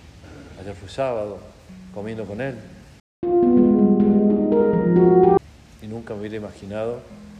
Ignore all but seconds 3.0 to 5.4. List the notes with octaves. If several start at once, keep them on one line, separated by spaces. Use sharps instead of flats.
F4
B3
G#3
G3
G#3
D#4
A#4
F3
F#4
G4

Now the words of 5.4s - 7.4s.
y nunca me hubiera imaginado